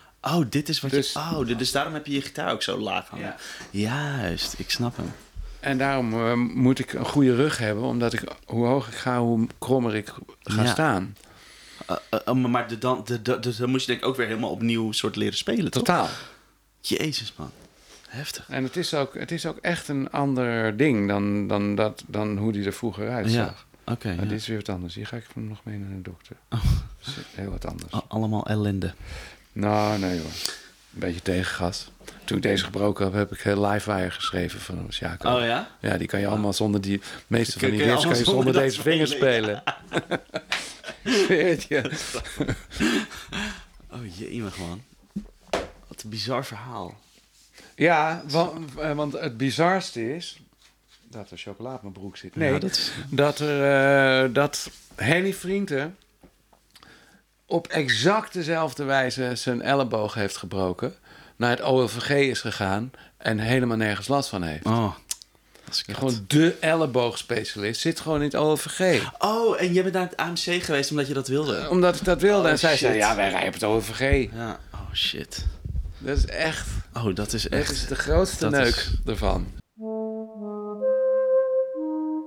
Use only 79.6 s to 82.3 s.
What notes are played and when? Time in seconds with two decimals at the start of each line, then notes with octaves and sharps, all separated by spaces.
79.77 A3
80.34 G#3
80.80 C5
81.75 D#4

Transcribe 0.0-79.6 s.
Oh, dit is wat Dus- je... Oh, dus daarom heb je je gitaar ook zo laag hangen. Juist, ik snap hem. En daarom eh, moet ik een goede rug hebben, omdat ik, hoe hoog ik ga, hoe krommer ik ga Ja. staan. Uh, uh, uh, maar de, dan, de, de, dus dan moet je denk ik ook weer helemaal opnieuw soort leren spelen, toch? Totaal. Jezus, man. Heftig. En het is ook, het is ook echt een ander ding dan, dan, dat, dan hoe die er vroeger uitzag. Oké, Maar ja. dit is weer wat anders. Hier ga ik nog mee naar de dokter. Oh. Heel wat anders. Allemaal ellende. Nou, nee hoor. Een beetje tegengas. Toen ik deze gebroken heb, heb ik heel Livewire geschreven van Sjako. Oh ja? Ja, die kan je allemaal zonder die... meeste van die riffs kan je zonder zonder deze vingers spelen. Weet je? Oh jemig, man. Wat een bizar verhaal. Ja, want, eh, want het bizarste is... dat er chocola op mijn broek zit. Nee, Ja, dat dat er eh, dat Henny Vrienden op exact dezelfde wijze zijn elleboog heeft gebroken, naar het OLVG is gegaan en helemaal nergens last van heeft. Oh, dat is kut. Gewoon de elleboogspecialist zit gewoon in het OLVG. Oh, en jij bent naar het AMC geweest omdat je dat wilde? Omdat ik dat wilde. Oh, en zij zei, shit. ja, wij rijden op het OLVG. Ja. Oh, shit. Dat is echt, Oh, dat is dat echt... is de grootste dat neuk is- ervan.